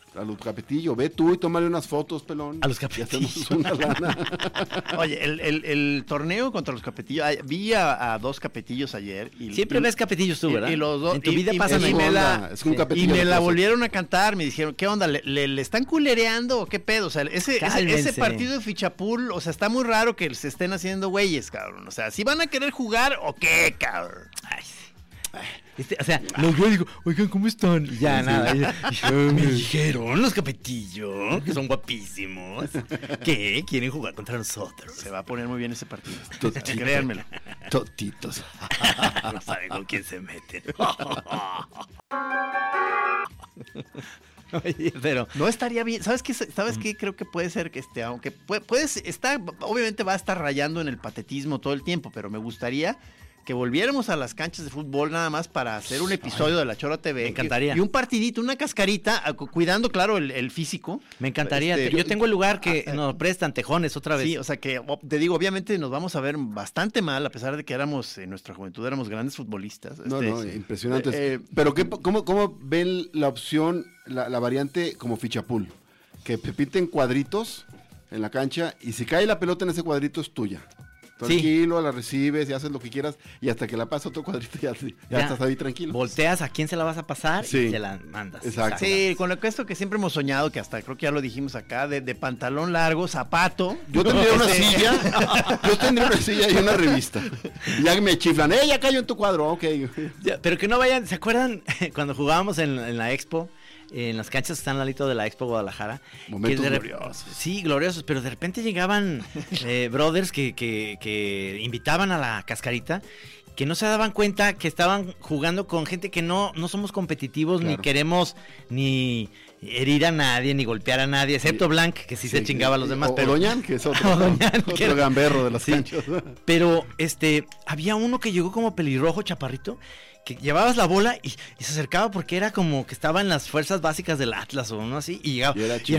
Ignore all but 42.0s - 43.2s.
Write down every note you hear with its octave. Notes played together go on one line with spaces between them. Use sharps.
C4 C#4
C#5 G5
C#5 G5 A5
C#4 F#4 G4 A#4
A#3 G4
E6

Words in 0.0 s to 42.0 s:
a los capetillos. Ve tú y tómale unas fotos, pelón. A los Y hacemos capetillos. una lana. Oye, el, el- el torneo contra los capetillos, ay, vi a, a dos capetillos ayer. Y, Siempre y- ves capetillos tú, ¿verdad? y los dos- en tu vida y- pasan y me la- es un Y capetillo me la volvieron a cantar, me dijeron, ¿qué onda? ¿Le, le- le están culereando o qué pedo? O sea, ese, ese, partido de Fichapul, o sea, está muy raro que se estén haciendo güeyes, cabrón. O sea, ¿si van a querer jugar o qué, cabrón? Ay, sí. Este, o sea, no, yo digo, oigan, ¿cómo están? Y Ya, nada. y- y- me dijeron los capetillos, que son guapísimos, que quieren jugar contra nosotros. Se va a poner muy bien ese partido. Totito. Créanmelo. Totitos. no saben con quién se meten.